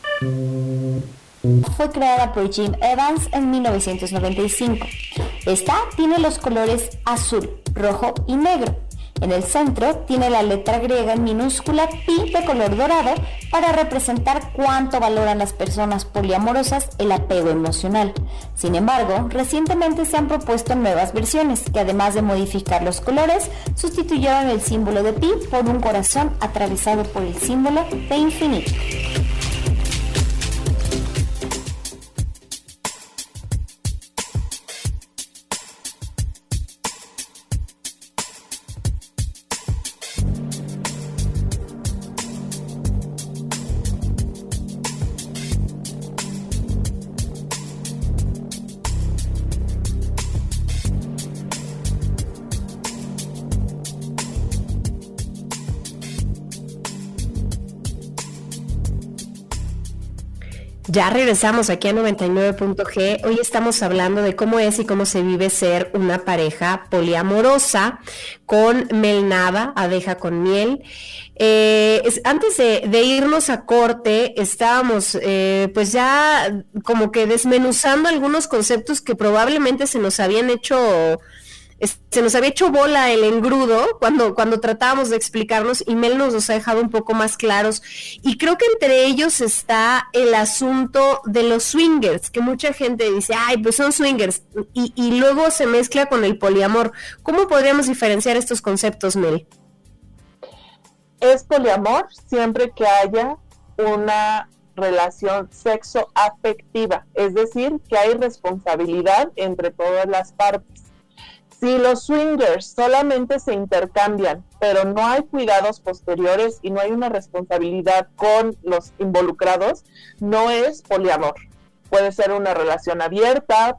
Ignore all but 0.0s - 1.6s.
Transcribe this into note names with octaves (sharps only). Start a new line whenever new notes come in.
D5
C3
B2